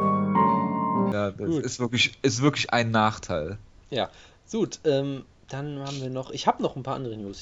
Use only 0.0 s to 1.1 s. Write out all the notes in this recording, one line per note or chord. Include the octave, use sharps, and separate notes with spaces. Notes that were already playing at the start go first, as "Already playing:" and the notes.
Already playing: G#2 D#3 G3 A#3 C#6
F#2 D3 F#3 A3 A#5 C6
A#2 G3 C4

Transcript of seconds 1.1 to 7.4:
Ja, das gut. ist wirklich, ist wirklich ein Nachteil. Ja, gut. Ähm, dann haben wir noch. Ich habe noch ein paar andere News.